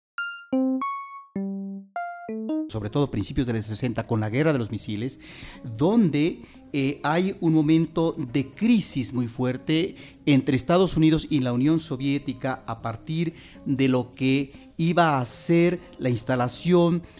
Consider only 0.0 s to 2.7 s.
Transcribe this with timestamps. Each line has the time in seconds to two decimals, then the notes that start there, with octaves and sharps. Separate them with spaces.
0.18 F6
0.53 C4
0.82 C#6
1.36 G3
1.96 F5
2.29 A3
2.49 D#4